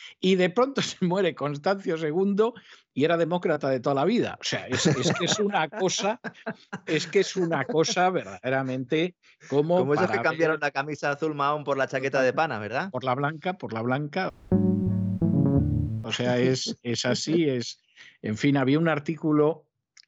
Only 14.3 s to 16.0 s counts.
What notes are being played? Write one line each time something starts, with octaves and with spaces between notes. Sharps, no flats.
G#2 F#3 G#3 D4
G#2 F#3 A3
G#2 E3 F#3 A3
C#3
C#3
E2 A2 D3 A3 D4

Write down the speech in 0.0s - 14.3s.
Y de pronto se muere Constancio II y era demócrata de toda la vida. O sea, es, que es una cosa, es que es una cosa verdaderamente como. Como esos que cambiaron la camisa azul mahón por la chaqueta de pana, ¿verdad? Por la blanca, por la blanca.